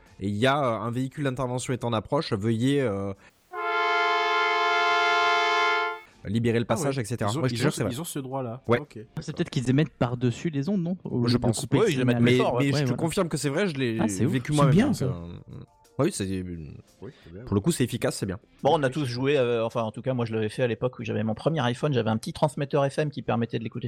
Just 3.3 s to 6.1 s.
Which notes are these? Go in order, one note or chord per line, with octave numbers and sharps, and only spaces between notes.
F4 G#4 A4 F5 C6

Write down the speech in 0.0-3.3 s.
Et il y a euh, un véhicule d'intervention est en approche, veuillez euh,